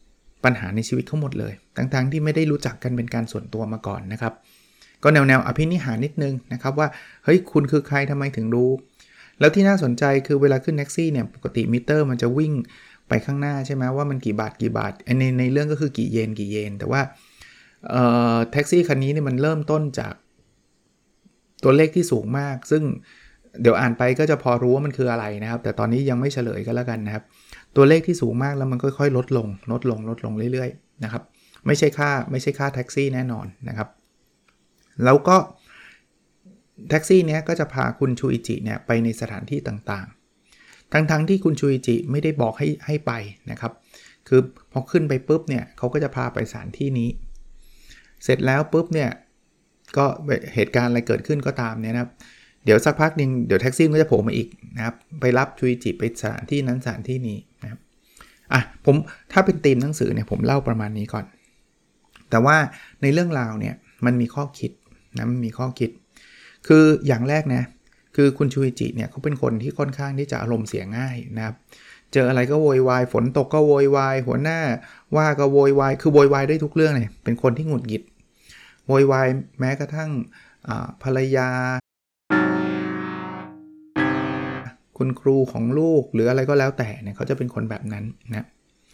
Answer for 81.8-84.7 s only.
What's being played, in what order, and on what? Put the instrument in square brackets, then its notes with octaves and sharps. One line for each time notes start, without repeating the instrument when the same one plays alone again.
[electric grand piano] G#2 C3 F#3 [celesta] D#4 F6 A6
[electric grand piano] G1 C3 G#6 [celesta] D#4 B6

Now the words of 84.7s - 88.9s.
คุณครูของลูกหรืออะไรก็แล้วแต่เนี่ยเขาจะเป็นคนแบบนั้นนะ